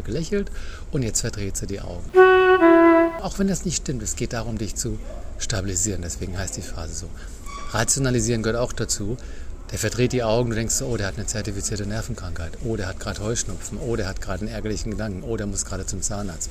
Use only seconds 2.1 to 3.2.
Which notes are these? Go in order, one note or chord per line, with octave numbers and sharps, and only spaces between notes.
F#4
E4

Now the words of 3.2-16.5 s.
Auch wenn das nicht stimmt, es geht darum, dich zu stabilisieren, deswegen heißt die Phase so. Rationalisieren gehört auch dazu. Der verdreht die Augen, du denkst, oh, der hat eine zertifizierte Nervenkrankheit, oh, der hat gerade Heuschnupfen, oh, der hat gerade einen ärgerlichen Gedanken, oh, der muss gerade zum Zahnarzt,